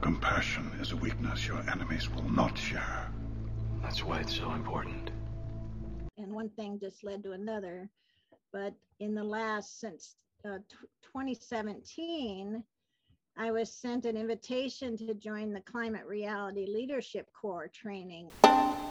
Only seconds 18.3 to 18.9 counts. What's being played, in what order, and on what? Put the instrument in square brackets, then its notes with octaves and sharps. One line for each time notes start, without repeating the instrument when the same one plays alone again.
[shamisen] C4 D4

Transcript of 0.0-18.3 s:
compassion is a weakness your enemies will not share. That's why it's so important. And one thing just led to another. But in the last, since uh, 2017, I was sent an invitation to join the Climate Reality Leadership Corps training,